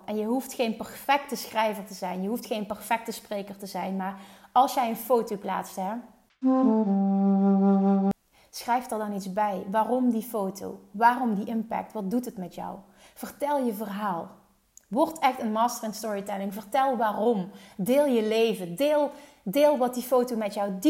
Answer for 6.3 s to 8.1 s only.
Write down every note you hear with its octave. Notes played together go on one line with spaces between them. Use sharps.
C4
A3
G3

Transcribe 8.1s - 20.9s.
schrijf er dan iets bij. Waarom die foto? Waarom die impact? Wat doet het met jou? Vertel je verhaal. Word echt een master in storytelling. Vertel waarom. Deel je leven. Deel, deel wat die foto met jou